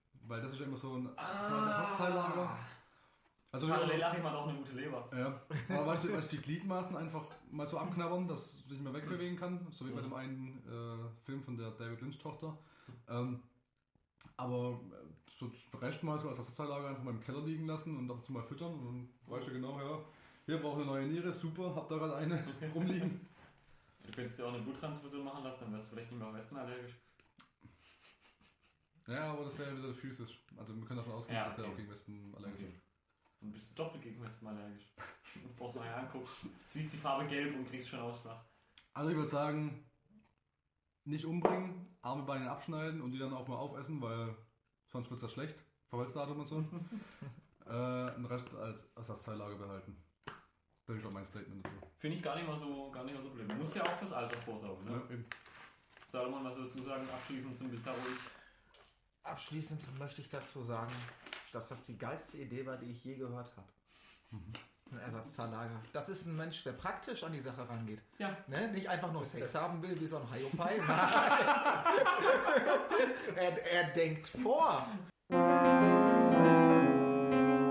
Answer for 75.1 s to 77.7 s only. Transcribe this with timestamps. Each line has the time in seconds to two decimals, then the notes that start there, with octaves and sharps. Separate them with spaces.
75.32 F3 C4
75.48 C#4
75.64 C4
75.81 F3 G#3
76.06 A#3
76.31 E3 C4
76.39 C#4
76.44 C4
76.56 C4
76.70 C#4
76.81 C#3
77.31 C4